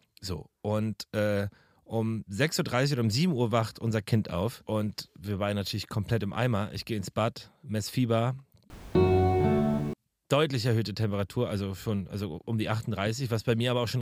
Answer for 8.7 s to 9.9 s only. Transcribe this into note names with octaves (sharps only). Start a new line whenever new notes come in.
F#2 F#4
D3 A3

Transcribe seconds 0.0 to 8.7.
So. Und äh, um 6.30 Uhr oder um 7 Uhr wacht unser Kind auf und wir waren natürlich komplett im Eimer. Ich gehe ins Bad, mess Fieber,